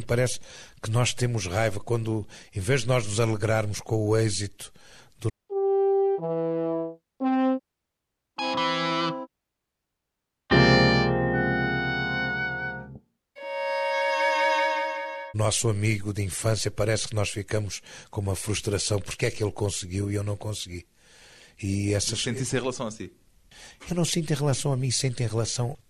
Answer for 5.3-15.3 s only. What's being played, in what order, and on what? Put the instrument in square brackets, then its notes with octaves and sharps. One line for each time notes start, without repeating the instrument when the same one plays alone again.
[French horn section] G4
E3
C4
[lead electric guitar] G2 G#5 [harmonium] C4 E4
[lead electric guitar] E3
[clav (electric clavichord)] C#2 C3 [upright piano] F3 G#3 A#3 [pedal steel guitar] C4 [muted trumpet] D5
[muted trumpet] F#5
[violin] D#4 C#5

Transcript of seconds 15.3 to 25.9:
nosso amigo de infância, parece que nós ficamos com uma frustração. Porque é que ele conseguiu e eu não consegui? E essas... Sente isso em relação a si? Eu não sinto em relação a mim, sinto em relação